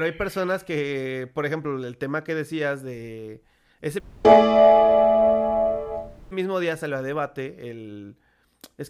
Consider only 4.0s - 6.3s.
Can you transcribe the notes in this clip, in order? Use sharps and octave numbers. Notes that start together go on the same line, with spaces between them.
A3 E4 G#4 D5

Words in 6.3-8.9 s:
mismo día salió a debate el... Es